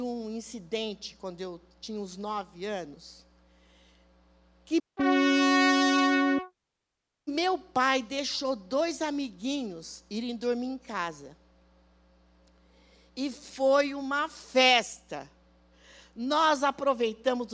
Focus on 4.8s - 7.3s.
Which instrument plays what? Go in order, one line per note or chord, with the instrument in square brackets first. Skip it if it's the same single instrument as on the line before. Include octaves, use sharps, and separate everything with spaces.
[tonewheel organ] C#4 [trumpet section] F#4